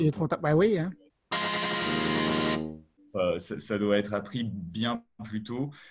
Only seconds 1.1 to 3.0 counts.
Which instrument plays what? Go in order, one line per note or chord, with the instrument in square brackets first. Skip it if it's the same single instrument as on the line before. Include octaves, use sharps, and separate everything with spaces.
[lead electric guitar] F3 G#3
[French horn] D#2